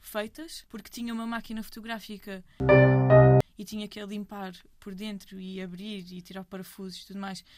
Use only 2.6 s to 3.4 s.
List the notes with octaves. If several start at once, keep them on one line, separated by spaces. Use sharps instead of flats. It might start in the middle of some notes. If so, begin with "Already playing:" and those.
Already playing: C2
C3 D5
C2 D#5